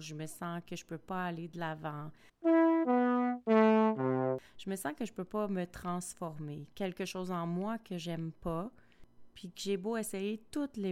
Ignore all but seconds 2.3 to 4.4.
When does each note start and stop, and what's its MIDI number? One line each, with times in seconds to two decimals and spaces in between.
2.44 2.80 64
2.86 3.31 59
3.47 3.89 57
3.96 4.33 48